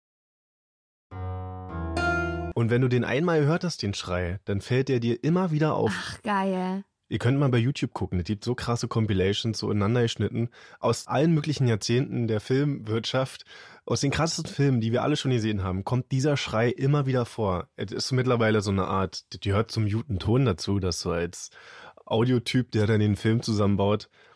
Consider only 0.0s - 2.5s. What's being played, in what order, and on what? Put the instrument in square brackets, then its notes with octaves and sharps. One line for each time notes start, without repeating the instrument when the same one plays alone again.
[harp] F#2
E2
[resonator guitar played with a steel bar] F4